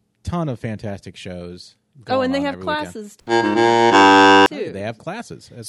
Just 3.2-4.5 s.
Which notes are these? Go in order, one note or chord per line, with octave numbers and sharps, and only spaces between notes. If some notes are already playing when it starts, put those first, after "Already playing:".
A#2
G#2
A#2
G2